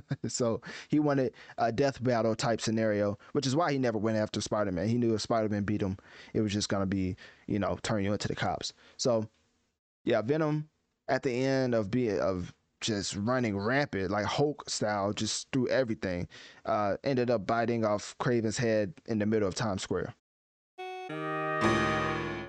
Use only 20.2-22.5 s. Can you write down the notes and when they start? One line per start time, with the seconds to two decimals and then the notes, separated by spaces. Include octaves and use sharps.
20.78 F#4
21.09 D#3 G4 D#5
21.61 C#2 A2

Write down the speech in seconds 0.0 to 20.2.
so he wanted a death battle type scenario, which is why he never went after Spider Man. He knew if Spider Man beat him, it was just gonna be, you know, turn you into the cops. So yeah, Venom at the end of being of just running rampant, like Hulk style, just through everything, uh, ended up biting off Kraven's head in the middle of Times Square.